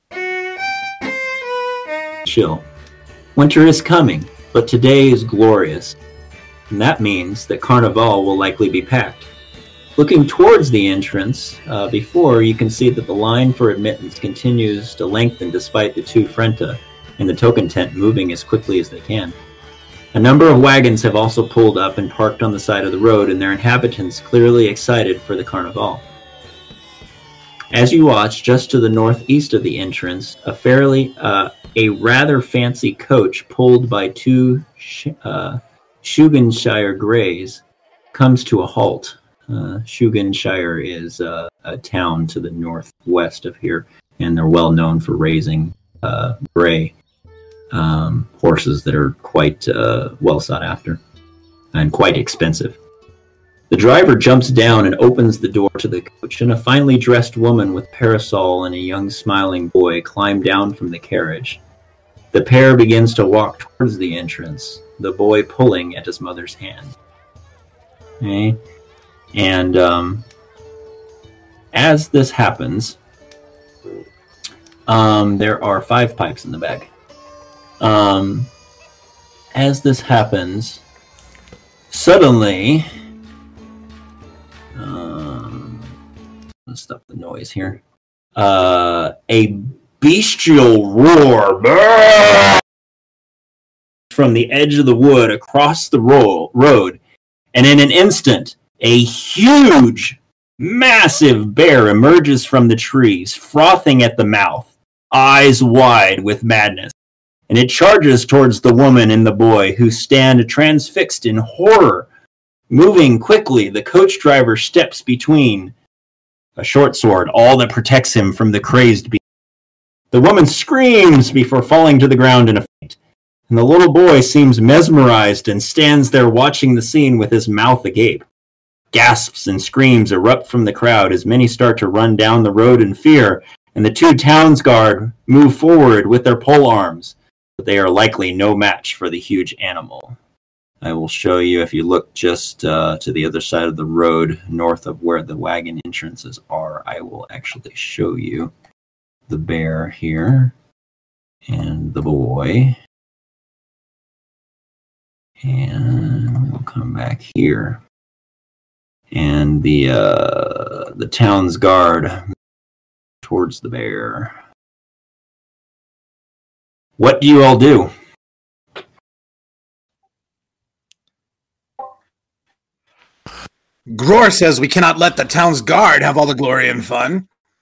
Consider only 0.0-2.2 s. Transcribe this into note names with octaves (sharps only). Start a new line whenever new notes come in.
F#4
G5
C5
B4
D#4